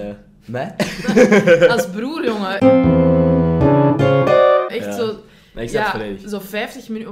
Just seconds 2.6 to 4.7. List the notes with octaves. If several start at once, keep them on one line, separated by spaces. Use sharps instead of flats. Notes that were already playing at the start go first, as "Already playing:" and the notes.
F3 C4
E2
C#3 E3 D4
C#3 F4 C5 C#5
F#4 C5 D5 D#5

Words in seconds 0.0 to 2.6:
Ja. Mij? Als broer, jongen.